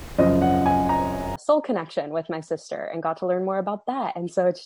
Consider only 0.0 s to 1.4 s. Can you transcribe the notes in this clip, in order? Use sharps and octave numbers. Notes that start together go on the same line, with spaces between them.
F#2 C#3 F3 D#5
F#5
G#5
A#5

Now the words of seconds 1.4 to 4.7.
soul connection with my sister and got to learn more about that. And so it's